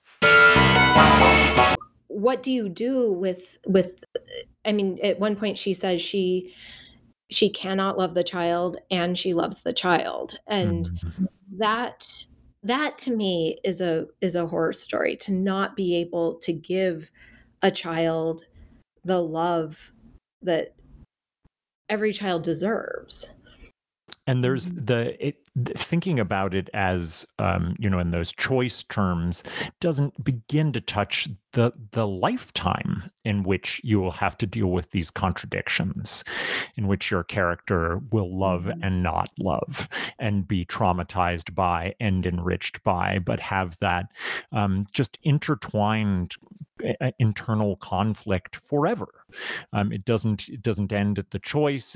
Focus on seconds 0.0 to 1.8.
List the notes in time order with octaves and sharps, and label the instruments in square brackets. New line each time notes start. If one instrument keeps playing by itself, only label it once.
[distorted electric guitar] E3 B3 [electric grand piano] A4 D5 [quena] F6
[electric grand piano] C2 B6 [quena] B5
[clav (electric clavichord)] A#4 [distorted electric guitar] F#5
[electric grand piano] D2 F6 [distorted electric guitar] G2 A#3 [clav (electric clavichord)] B2 D#3 G#3
[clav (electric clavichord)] F2 D#3 [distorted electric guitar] F#4 A4
[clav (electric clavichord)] B2 [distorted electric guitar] F#3 C#4 [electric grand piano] C#6